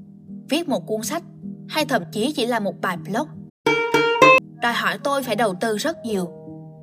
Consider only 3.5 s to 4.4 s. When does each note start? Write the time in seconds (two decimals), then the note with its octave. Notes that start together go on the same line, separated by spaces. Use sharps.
3.66 A#4
3.94 A#4
4.22 C5